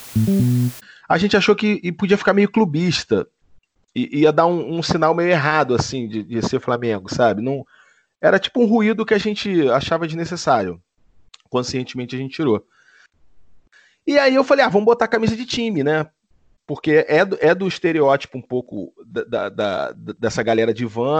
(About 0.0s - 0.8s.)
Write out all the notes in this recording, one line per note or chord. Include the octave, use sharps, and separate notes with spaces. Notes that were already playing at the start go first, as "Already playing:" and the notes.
A2
G3
B2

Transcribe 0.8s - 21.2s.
A gente achou que podia ficar meio clubista. E ia dar um, um sinal meio errado, assim, de, de, ser Flamengo, sabe? Não, era tipo um ruído que a gente achava desnecessário. Conscientemente a gente tirou. E aí eu falei, ah, vamos botar camisa de time, né? Porque é do, é do estereótipo um pouco da, da, da, dessa galera de van,